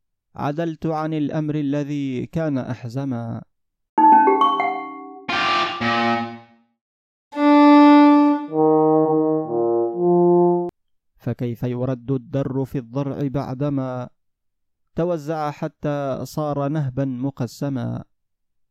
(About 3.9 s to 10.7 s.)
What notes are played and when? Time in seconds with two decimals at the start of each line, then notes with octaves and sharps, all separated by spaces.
3.98 D#4
4.12 C#4
4.27 G4
4.41 C#6
4.60 F#5
5.30 F4 G4
5.81 A#2
7.35 D4
8.50 D#3
9.07 D#3
9.47 A#2
9.96 F3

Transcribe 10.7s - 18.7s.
فكيف يرد الدر في الضرع بعدما توزع حتى صار نهبا مقسما؟